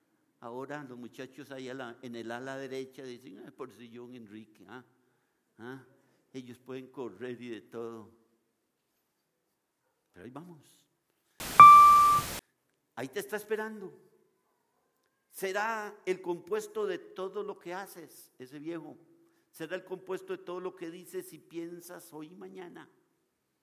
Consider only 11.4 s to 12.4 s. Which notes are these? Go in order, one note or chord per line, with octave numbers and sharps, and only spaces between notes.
D6